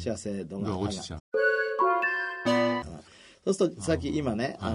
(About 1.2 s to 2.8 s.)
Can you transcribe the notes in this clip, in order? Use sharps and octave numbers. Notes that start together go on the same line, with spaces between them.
A4 C5 C#5 F#6
F4 F#4 B5 C#6
C6 G6 A6 E7
A#2 B3 D5 B5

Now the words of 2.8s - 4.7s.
上がるそうするとさっき今ね、はい。